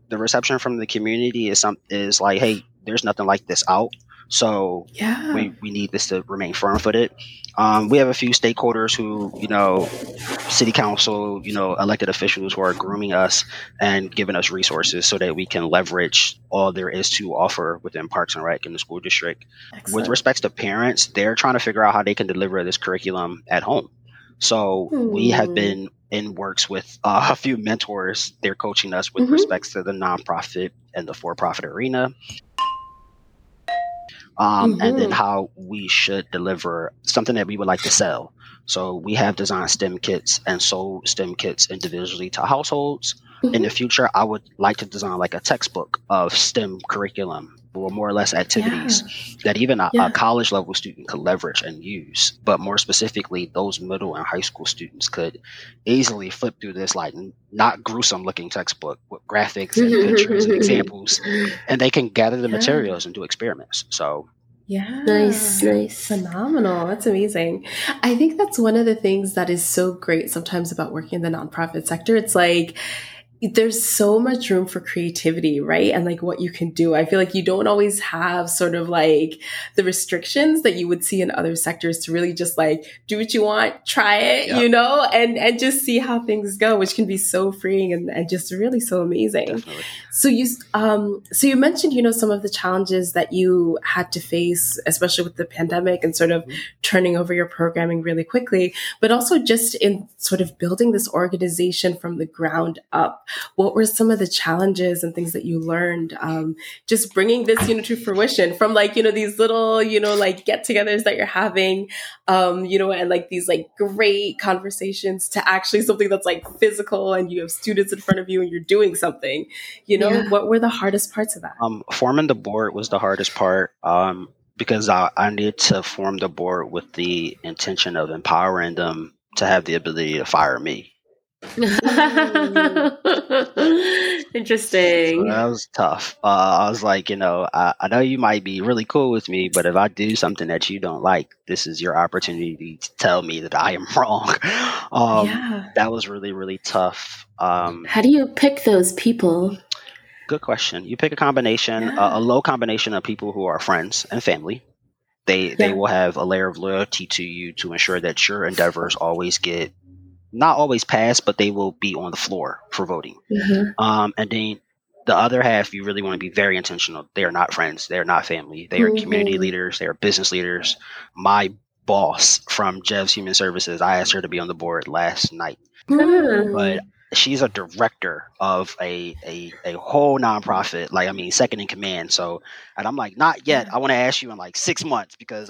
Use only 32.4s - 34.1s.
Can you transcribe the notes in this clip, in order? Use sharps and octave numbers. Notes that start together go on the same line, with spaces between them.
C6
F5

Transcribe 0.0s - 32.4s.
The reception from the community is some is like, hey, there's nothing like this out. So Yeah. we, we need this to remain firm footed. Um, we have a few stakeholders who, you know, city council, you know, elected officials who are grooming us and giving us resources so that we can leverage all there is to offer within Parks and Rec in the school district. With Excellent. respects to parents, they're trying to figure out how they can deliver this curriculum at home. So we have Hmm. been in works with uh, a few mentors. They're coaching us with Mhm. respects to the nonprofit and the for-profit arena,